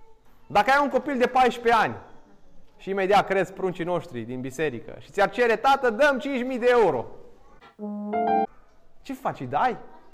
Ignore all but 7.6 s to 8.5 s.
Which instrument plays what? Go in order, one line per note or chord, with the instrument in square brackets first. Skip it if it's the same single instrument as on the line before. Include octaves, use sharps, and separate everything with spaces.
[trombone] G#3
[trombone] A3 [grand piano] F5
[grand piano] G5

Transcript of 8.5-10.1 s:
Ce faci? Îi dai?